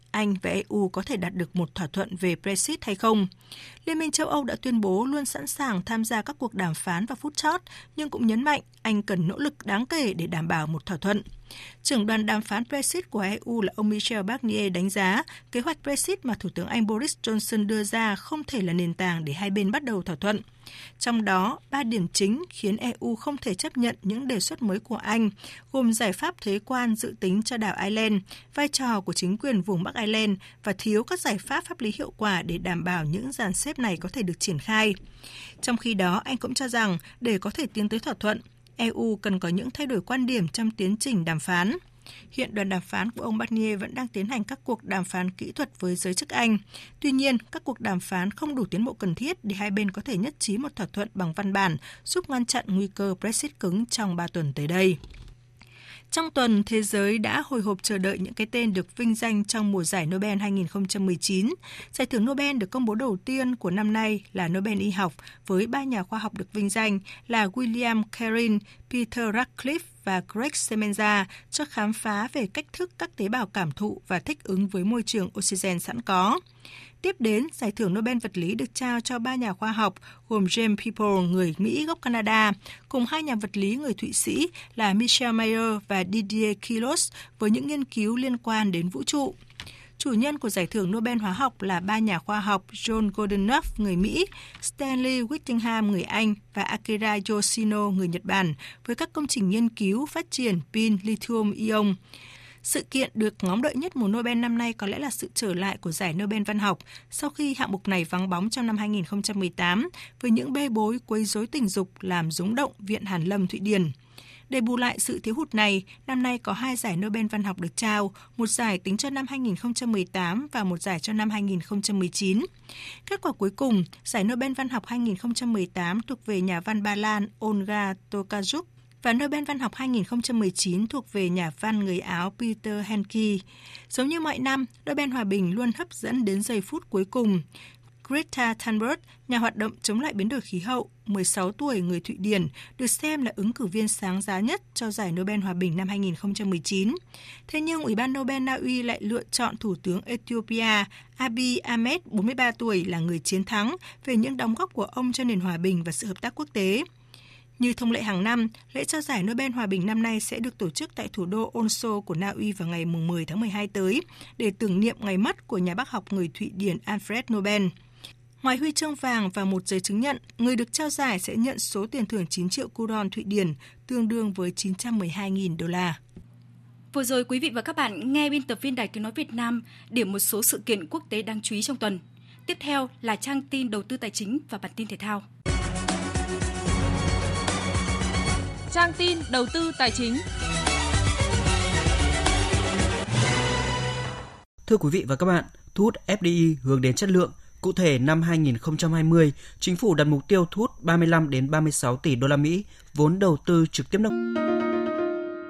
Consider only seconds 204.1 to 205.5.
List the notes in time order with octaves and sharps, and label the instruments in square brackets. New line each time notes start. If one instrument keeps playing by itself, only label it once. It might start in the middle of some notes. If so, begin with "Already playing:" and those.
Already playing: [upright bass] A#3 [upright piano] F4
[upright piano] D#4
F4
D#4
F4
D#4
F4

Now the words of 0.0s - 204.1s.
anh và EU có thể đạt được một thỏa thuận về Brexit hay không. Liên minh châu Âu đã tuyên bố luôn sẵn sàng tham gia các cuộc đàm phán vào phút chót, nhưng cũng nhấn mạnh Anh cần nỗ lực đáng kể để đảm bảo một thỏa thuận. Trưởng đoàn đàm phán Brexit của EU là ông Michel Barnier đánh giá kế hoạch Brexit mà Thủ tướng Anh Boris Johnson đưa ra không thể là nền tảng để hai bên bắt đầu thỏa thuận. Trong đó, ba điểm chính khiến EU không thể chấp nhận những đề xuất mới của Anh, gồm giải pháp thuế quan dự tính cho đảo Ireland, vai trò của chính quyền vùng Bắc Ireland và thiếu các giải pháp pháp lý hiệu quả để đảm bảo những dàn xếp này có thể được triển khai. Trong khi đó, Anh cũng cho rằng để có thể tiến tới thỏa thuận, EU cần có những thay đổi quan điểm trong tiến trình đàm phán. Hiện đoàn đàm phán của ông Barnier vẫn đang tiến hành các cuộc đàm phán kỹ thuật với giới chức Anh. Tuy nhiên, các cuộc đàm phán không đủ tiến bộ cần thiết để hai bên có thể nhất trí một thỏa thuận bằng văn bản, giúp ngăn chặn nguy cơ Brexit cứng trong 3 tuần tới đây. Trong tuần, thế giới đã hồi hộp chờ đợi những cái tên được vinh danh trong mùa giải Nobel 2019. Giải thưởng Nobel được công bố đầu tiên của năm nay là Nobel y học với ba nhà khoa học được vinh danh là William Carin, Peter Ratcliffe và Greg Semenza cho khám phá về cách thức các tế bào cảm thụ và thích ứng với môi trường oxygen sẵn có. Tiếp đến, giải thưởng Nobel vật lý được trao cho ba nhà khoa học gồm James People, người Mỹ gốc Canada, cùng hai nhà vật lý người Thụy Sĩ là Michel Mayer và Didier Queloz với những nghiên cứu liên quan đến vũ trụ. Chủ nhân của giải thưởng Nobel hóa học là ba nhà khoa học John Goodenough, người Mỹ, Stanley Whittingham, người Anh và Akira Yoshino, người Nhật Bản, với các công trình nghiên cứu phát triển pin lithium-ion. Sự kiện được ngóng đợi nhất mùa Nobel năm nay có lẽ là sự trở lại của giải Nobel văn học sau khi hạng mục này vắng bóng trong năm 2018 với những bê bối quấy rối tình dục làm rúng động Viện Hàn Lâm Thụy Điển. Để bù lại sự thiếu hụt này, năm nay có hai giải Nobel văn học được trao, một giải tính cho năm 2018 và một giải cho năm 2019. Kết quả cuối cùng, giải Nobel văn học 2018 thuộc về nhà văn Ba Lan Olga Tokarczuk và Nobel Văn học 2019 thuộc về nhà văn người Áo Peter Henke. Giống như mọi năm, Nobel Hòa bình luôn hấp dẫn đến giây phút cuối cùng. Greta Thunberg, nhà hoạt động chống lại biến đổi khí hậu, 16 tuổi người Thụy Điển, được xem là ứng cử viên sáng giá nhất cho giải Nobel Hòa bình năm 2019. Thế nhưng Ủy ban Nobel Na Uy lại lựa chọn Thủ tướng Ethiopia Abiy Ahmed, 43 tuổi, là người chiến thắng về những đóng góp của ông cho nền hòa bình và sự hợp tác quốc tế. Như thông lệ hàng năm, lễ trao giải Nobel Hòa bình năm nay sẽ được tổ chức tại thủ đô Oslo của Na Uy vào ngày 10 tháng 12 tới để tưởng niệm ngày mất của nhà bác học người Thụy Điển Alfred Nobel. Ngoài huy chương vàng và một giấy chứng nhận, người được trao giải sẽ nhận số tiền thưởng 9 triệu kuron Thụy Điển, tương đương với 912.000 đô la. Vừa rồi quý vị và các bạn nghe biên tập viên Đài Tiếng Nói Việt Nam điểm một số sự kiện quốc tế đáng chú ý trong tuần. Tiếp theo là trang tin đầu tư tài chính và bản tin thể thao. trang tin đầu tư tài chính. Thưa quý vị và các bạn, thu hút FDI hướng đến chất lượng. Cụ thể năm 2020, chính phủ đặt mục tiêu thu hút 35 đến 36 tỷ đô la Mỹ vốn đầu tư trực tiếp nước